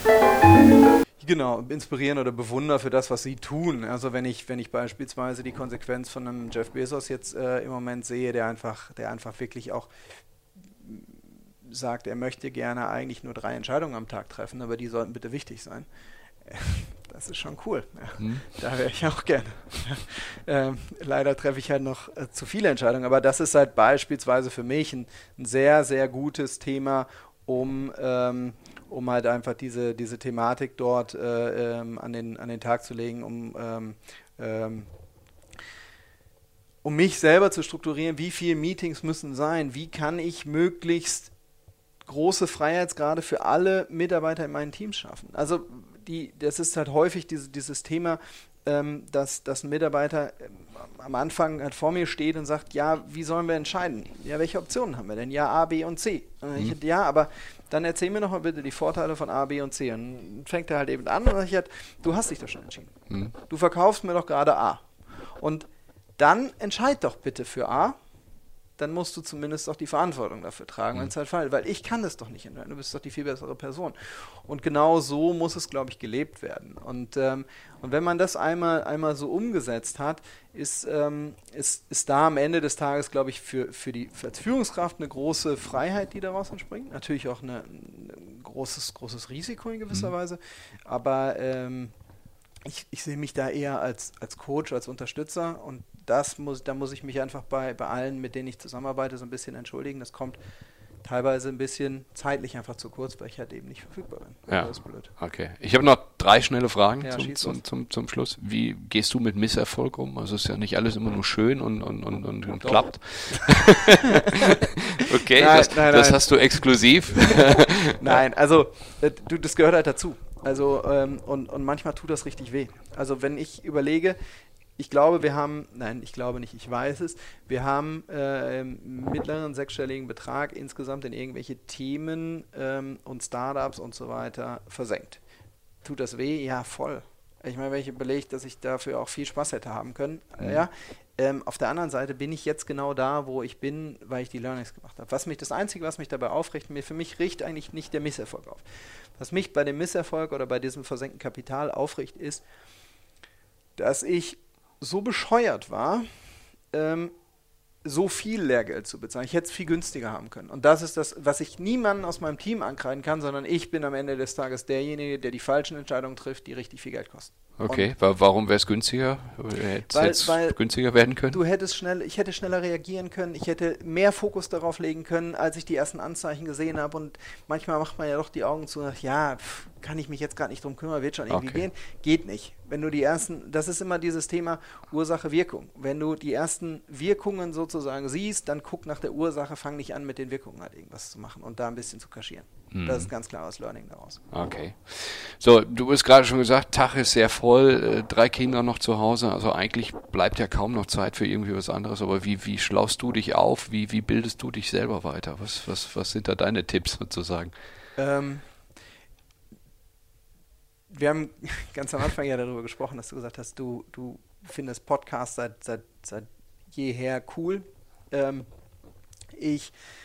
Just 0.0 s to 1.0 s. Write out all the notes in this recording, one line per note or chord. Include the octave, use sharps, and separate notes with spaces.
A4 E5
G4 C5 G#5
G2 E4 G#5 A6
A#3 C#4 D#4
C#4 A4
E4 A#4 G#5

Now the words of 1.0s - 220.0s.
Genau, inspirieren oder bewundern für das, was sie tun. Also wenn ich, wenn ich beispielsweise die Konsequenz von einem Jeff Bezos jetzt äh, im Moment sehe, der einfach, der einfach wirklich auch sagt, er möchte gerne eigentlich nur drei Entscheidungen am Tag treffen, aber die sollten bitte wichtig sein. Das ist schon cool. Ja, mhm. Da wäre ich auch gerne. ähm, leider treffe ich halt noch äh, zu viele Entscheidungen, aber das ist halt beispielsweise für mich ein, ein sehr, sehr gutes Thema, um ähm, um halt einfach diese, diese Thematik dort äh, ähm, an, den, an den Tag zu legen, um, ähm, ähm, um mich selber zu strukturieren, wie viele Meetings müssen sein, wie kann ich möglichst große Freiheitsgrade für alle Mitarbeiter in meinen Teams schaffen. Also die, das ist halt häufig diese, dieses Thema, ähm, dass, dass ein Mitarbeiter ähm, am Anfang halt vor mir steht und sagt, ja, wie sollen wir entscheiden? Ja, welche Optionen haben wir denn? Ja, A, B und C. Und mhm. ich, ja, aber dann erzähl mir noch mal bitte die Vorteile von A, B und C. Und fängt er halt eben an und ich halt, du hast dich doch schon entschieden. Mhm. Du verkaufst mir doch gerade A. Und dann entscheid doch bitte für A dann musst du zumindest auch die Verantwortung dafür tragen, mhm. wenn es halt falsch Weil ich kann das doch nicht entscheiden. Du bist doch die viel bessere Person. Und genau so muss es, glaube ich, gelebt werden. Und, ähm, und wenn man das einmal, einmal so umgesetzt hat, ist, ähm, ist, ist da am Ende des Tages, glaube ich, für, für die für als Führungskraft eine große Freiheit, die daraus entspringt. Natürlich auch eine, ein großes, großes Risiko in gewisser mhm. Weise. Aber ähm, ich, ich sehe mich da eher als, als Coach, als Unterstützer und das muss, da muss ich mich einfach bei, bei allen, mit denen ich zusammenarbeite, so ein bisschen entschuldigen. Das kommt teilweise ein bisschen zeitlich einfach zu kurz, weil ich halt eben nicht verfügbar bin. Ja. Das ist blöd. Okay. Ich habe noch drei schnelle Fragen ja, zum, zum, zum, zum, Schluss. Wie gehst du mit Misserfolg um? Also ist ja nicht alles immer nur schön und, und, und, und, und klappt. okay, nein, das, nein, das hast du exklusiv. nein, also äh, du, das gehört halt dazu. Also ähm, und, und manchmal tut das richtig weh. Also wenn ich überlege, ich glaube, wir haben, nein, ich glaube nicht, ich weiß es, wir haben äh, mittleren sechsstelligen Betrag insgesamt in irgendwelche Themen ähm, und Startups und so weiter versenkt. Tut das weh? Ja, voll. Ich meine, wenn ich überlege, dass ich dafür auch viel Spaß hätte haben können. Mhm. Ja, ähm, auf der anderen Seite bin ich jetzt genau da, wo ich bin, weil ich die Learnings gemacht habe. Was mich, das Einzige, was mich dabei aufricht, mir, für mich riecht eigentlich nicht der Misserfolg auf. Was mich bei dem Misserfolg oder bei diesem versenkten Kapital aufricht, ist, dass ich so bescheuert war, ähm, so viel Lehrgeld zu bezahlen. Ich hätte es viel günstiger haben können. Und das ist das, was ich niemanden aus meinem Team ankreiden kann, sondern ich bin am Ende des Tages derjenige, der die falschen Entscheidungen trifft, die richtig viel Geld kosten. Okay, wa- warum wäre es günstiger? Hätte Weil- es weil günstiger werden können? Du hättest schnell, ich hätte schneller reagieren können, ich hätte mehr Fokus darauf legen können, als ich die ersten Anzeichen gesehen habe. Und manchmal macht man ja doch die Augen zu, und sagt, ja, pff, kann ich mich jetzt gerade nicht drum kümmern, wird schon irgendwie Okay. gehen. Geht nicht. Wenn du die ersten, das ist immer dieses Thema Ursache-Wirkung. Wenn du die ersten Wirkungen sozusagen siehst, dann guck nach der Ursache, fang nicht an, mit den Wirkungen halt irgendwas zu machen und da ein bisschen zu kaschieren. Mhm. Das ist ganz klares Learning daraus. Okay. So, du hast gerade schon gesagt, Tag ist sehr voll, äh, drei Kinder noch zu Hause, also eigentlich bleibt ja kaum noch Zeit für irgendwie was anderes, aber wie, wie schlaust du dich auf? Wie, wie bildest du dich selber weiter? Was, was, was sind da deine Tipps sozusagen? Ähm, wir haben ganz am Anfang ja darüber gesprochen, dass du gesagt hast, du, du findest Podcasts seit, seit, seit jeher cool. Ähm, ich,